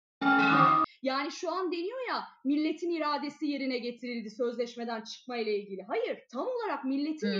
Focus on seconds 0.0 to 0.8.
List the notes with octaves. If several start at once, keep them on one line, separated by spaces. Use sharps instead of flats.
G#3 C#4 F6
G3
D3 F#4 C5 D6 D#6
D#4